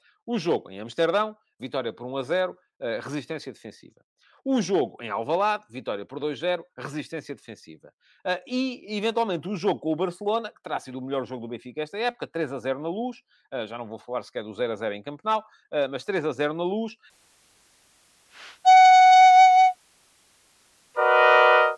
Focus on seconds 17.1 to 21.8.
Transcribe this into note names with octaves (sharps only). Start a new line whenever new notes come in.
F#5
F#4 A#4 B4 D5 D#5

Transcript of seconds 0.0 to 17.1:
O jogo em Amsterdão, vitória por 1 a 0, eh, resistência defensiva. O jogo em Alvalade, vitória por 2-0, resistência defensiva. Uh, e, eventualmente, o jogo com o Barcelona, que terá sido o melhor jogo do Benfica esta época, 3-0 na Luz, uh, já não vou falar sequer do 0-0 em Campenal, uh, mas 3-0 na Luz,